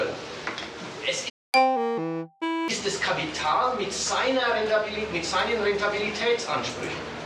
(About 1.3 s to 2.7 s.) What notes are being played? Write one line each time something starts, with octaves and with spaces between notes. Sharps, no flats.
C4 G5
A#3
E3
E4